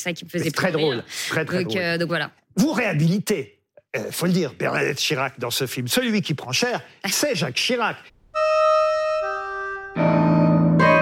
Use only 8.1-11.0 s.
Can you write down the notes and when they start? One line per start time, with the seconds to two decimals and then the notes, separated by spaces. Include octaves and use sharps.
8.35 D#5 E6
9.22 G4
9.96 E2 A2 D4 D#4
10.79 C5 C#5 D#5 B5 C#6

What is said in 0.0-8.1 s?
ça qui me faisait très drôle, rire. très très donc, drôle. euh, donc voilà. Vous réhabilitez. Euh, faut le dire, Bernadette Chirac dans ce film. Celui qui prend cher, c'est Jacques Chirac.